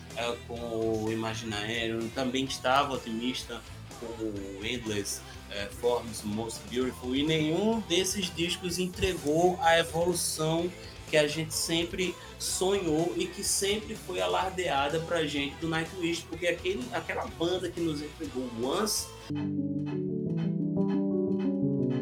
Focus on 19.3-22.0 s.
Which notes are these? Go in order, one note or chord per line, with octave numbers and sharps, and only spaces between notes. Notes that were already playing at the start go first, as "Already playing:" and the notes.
Already playing: G2 D3
G3
C#4
D3
F#3
A3
E3
G3
D4
G3
D4
F#4
G3
C#4
C#3
B2